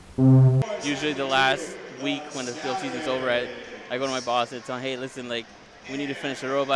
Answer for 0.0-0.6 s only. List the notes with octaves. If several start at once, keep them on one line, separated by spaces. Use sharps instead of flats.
C3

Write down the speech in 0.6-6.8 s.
usually the last week when the field season's over, I, I go to my boss and tell him, hey, listen, like we need to finish the robot.